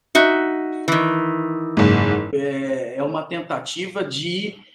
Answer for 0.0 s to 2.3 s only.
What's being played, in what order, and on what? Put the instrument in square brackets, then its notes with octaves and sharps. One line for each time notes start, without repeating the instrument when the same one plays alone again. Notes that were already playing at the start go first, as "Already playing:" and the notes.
[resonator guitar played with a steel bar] D#4 F#4 E5
D#3 E3
[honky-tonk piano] F#1 G#2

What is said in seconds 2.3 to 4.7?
É, é uma tentativa de